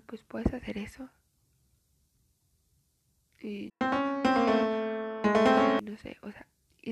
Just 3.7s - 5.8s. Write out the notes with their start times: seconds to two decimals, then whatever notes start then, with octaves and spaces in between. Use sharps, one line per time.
3.81 C4
3.92 C#4
4.25 C4
4.36 A#3
4.47 A3
5.24 G#3
5.35 A3
5.46 C4
5.57 C#4